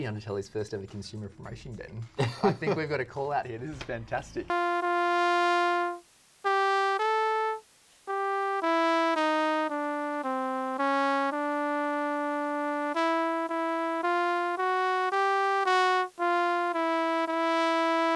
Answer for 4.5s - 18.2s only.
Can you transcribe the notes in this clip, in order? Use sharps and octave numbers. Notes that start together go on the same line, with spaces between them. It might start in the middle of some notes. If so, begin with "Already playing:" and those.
Already playing: F4
F4
G4
A4
G4
E4
D#4
D4
C4
C#4
D4
E4
E4
F4
F#4
G4
F#4
F4
E4
E4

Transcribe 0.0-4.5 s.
Undertelly's first ever consumer promotion, Ben. I think we've got a call out here. This is fantastic.